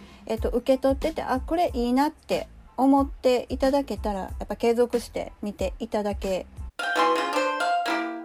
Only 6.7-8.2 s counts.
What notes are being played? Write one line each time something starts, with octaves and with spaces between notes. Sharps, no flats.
F5 G5
B2 E3 C6
C#3 F4
D4 C5
F5
A#3 E4 G4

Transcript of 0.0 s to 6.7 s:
えっと、受け取っててあこれいいなって思っていただけたらやっぱ継続して見ていただけ